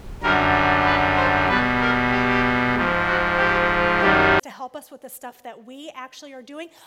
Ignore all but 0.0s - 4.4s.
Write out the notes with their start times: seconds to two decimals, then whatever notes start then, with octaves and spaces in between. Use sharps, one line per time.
0.23 F#2 D3 G3 A#4
0.85 B4
1.17 C5
1.49 B2 G3 B4
1.81 A#4
2.12 G4
2.76 G#2 F3
3.07 F#4
3.38 G4
4.01 F#2 D#3 G3 G4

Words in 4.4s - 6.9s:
to help us with the stuff that we actually are doing.